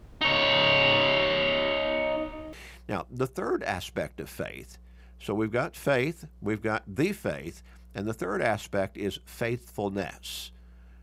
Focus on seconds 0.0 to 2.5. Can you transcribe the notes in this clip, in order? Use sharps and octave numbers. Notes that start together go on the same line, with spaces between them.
D#4 C#5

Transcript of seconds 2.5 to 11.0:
Now, the third aspect of faith so we've got faith, we've got the faith, And the third aspect is faithfulness.